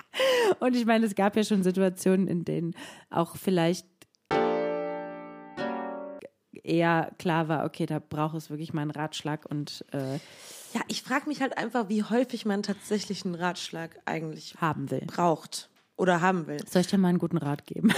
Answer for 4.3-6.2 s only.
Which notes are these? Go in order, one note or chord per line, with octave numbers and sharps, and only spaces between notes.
F3 A#3 D4 G4 A4
G3 A#3 C#4 F#4